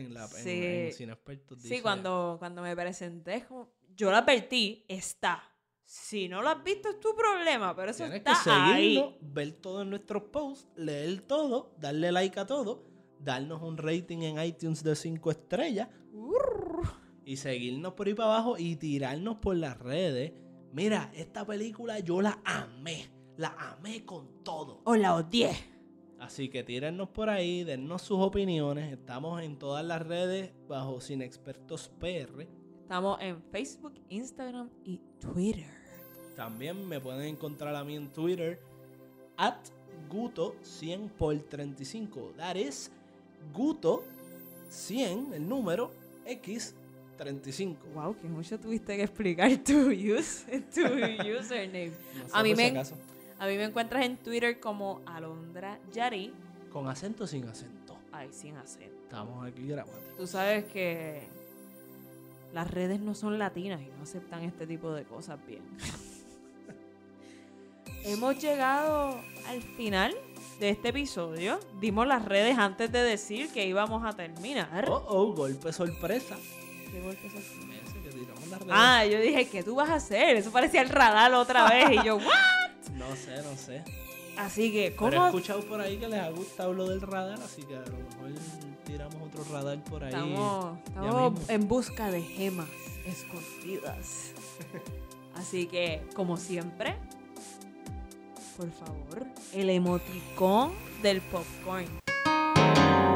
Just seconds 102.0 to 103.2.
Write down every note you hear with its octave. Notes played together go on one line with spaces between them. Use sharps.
C#5
D#4
D#3 F#3 G#3 A3 C4
F#2 F#3 G3 D#4 F4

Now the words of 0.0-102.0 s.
En la en- Sí. en Sin Expertos. Sí, dice- cuando, cuando me presenté, yo lo advertí, está. Si no lo has visto es tu problema, pero eso Tienes que está seguirnos, ahí. ver todos nuestros posts, leer todo, darle like a todo, darnos un rating en iTunes de 5 estrellas y seguirnos por ahí para abajo y tirarnos por las redes. Mira, esta película yo la amé, la amé con todo. O la odié. Así que tírennos por ahí, dennos sus opiniones. Estamos en todas las redes bajo Sin Expertos PR. Estamos en Facebook, Instagram y Twitter. También me pueden encontrar a mí en Twitter at Guto 100 por 35. That is Guto 100, el número X 35. Wow, que mucho tuviste que explicar tu, use, tu username. No sé a, mí me, a mí me encuentras en Twitter como Alondra Yari. Con acento o sin acento. Ay, sin acento. Estamos aquí gramáticos. Tú sabes que las redes no son latinas y no aceptan este tipo de cosas bien. Hemos llegado al final de este episodio. Dimos las redes antes de decir que íbamos a terminar. Oh, oh, golpe sorpresa. ¿Qué golpe redes. Ah, yo dije, ¿qué tú vas a hacer? Eso parecía el radar otra vez. Y yo, ¿what? No sé, no sé. Así que, Pero he ¿cómo escuchado por ahí que les ha gustado lo del radar, así que a lo mejor tiramos otro radar por ahí. Estamos, estamos en busca de gemas escondidas. Así que, como siempre, por favor, el emoticón del popcorn.